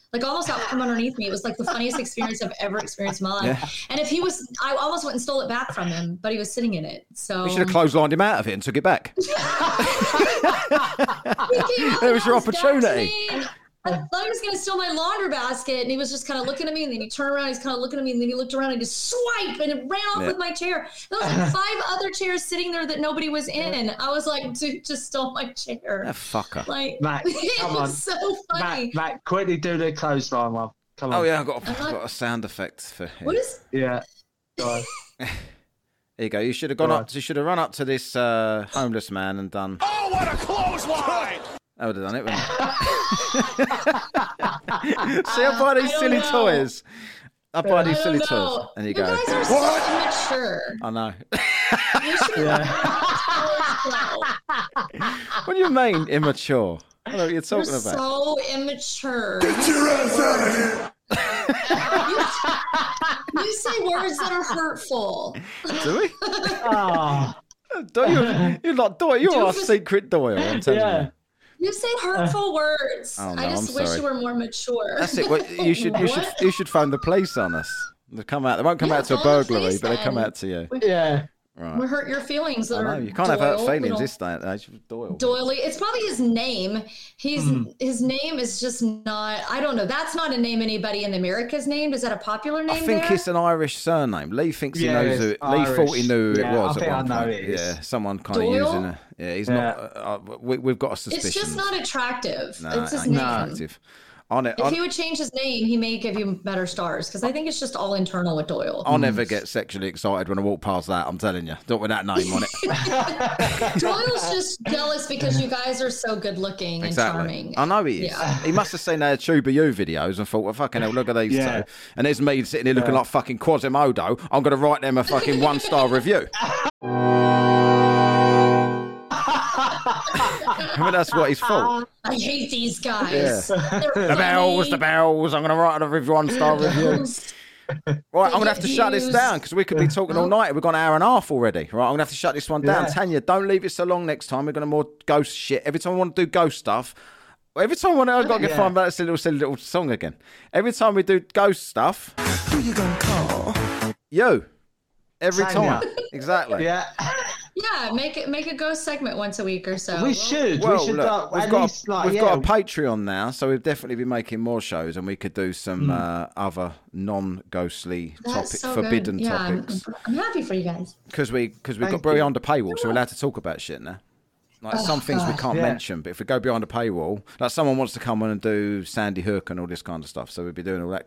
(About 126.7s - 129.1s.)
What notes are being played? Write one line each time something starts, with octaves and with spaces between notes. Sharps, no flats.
B2 D#3 G#3 F#4 B4 G5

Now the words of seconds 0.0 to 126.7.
Like almost out from underneath me. It was like the funniest experience I've ever experienced in my life. And if he was, I almost went and stole it back from him, but he was sitting in it. So You should have clotheslined him out of it and took it back. It was your opportunity. Me. I thought he was going to steal my laundry basket, and he was just kind of looking at me, and then he turned around, he's kind of looking at me, and then he looked around and just swipe, and it ran off Yeah. with my chair. There was like five other chairs sitting there that nobody was in. I was like, dude, just stole my chair. Ah, fucker. Like, Matt, it come on. so funny. Matt, Matt, quickly do the clothesline one. Come on. Oh yeah, I've got a, I'm not- got a sound effect for. Him. What is? Yeah. Go on. There you go. You should have gone Right. up. You should have run up to this uh, homeless man and done. Oh, what a clothesline! I would have done it. Wouldn't you? See, I uh, buy these I silly know. toys. I buy I these silly don't toys, and you you go. guys are so immature. I know. You should- slow. What do you mean immature? I don't know what you're You're talking about. so immature. You say, you, you say words that are hurtful. Do we? Oh, Doyle, you're not Doyle. You're our Doofus- secret Doyle. I'm telling yeah. you. You say hurtful uh, words. Oh, no, I just I'm wish sorry. you were more mature. That's it. Well, you should you should you should phone the police on us. They come out. They won't come Yeah, out to a phone the burglary, but they come out to you. Yeah. We hurt your feelings. I know you can't have hurt feelings little this day and age. Doyle. Doily. It's probably his name. He's Hmm. his name is just not. I don't know. That's not a name anybody in America's named. Is that a popular name? I think there? it's an Irish surname. Lee thinks he knows who. it's Lee thought he knew who Yeah, it was I at think one I know point. it is. Yeah, someone kind of using it. Yeah, he's Yeah. not. Uh, uh, we, we've got a suspicion. It's just not attractive. Nah, it's just not name. attractive. On it, If on, he would change his name, he may give you better stars because I think it's just all internal with Doyle. I'll never get sexually excited when I walk past that. I'm telling you, don't with that name on it. Doyle's just jealous because you guys are so good looking and charming. I know he is. Yeah. He must have seen their Tuba U videos and thought, well, fucking hell, look at these Yeah. two. And there's me sitting here looking like fucking Quasimodo. I'm going to write them a fucking one star review.